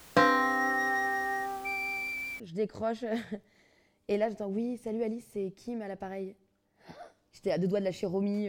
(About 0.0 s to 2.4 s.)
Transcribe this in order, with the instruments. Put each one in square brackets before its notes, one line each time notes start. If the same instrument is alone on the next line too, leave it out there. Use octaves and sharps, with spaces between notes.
[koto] C4 [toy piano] D4 B4 F5 [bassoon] G4 [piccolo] A#6
[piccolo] D7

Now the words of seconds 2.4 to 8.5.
Je décroche. et là, j'entends Oui, salut Alice, c'est Kim à l'appareil. J'étais à deux doigts de lâcher Romy.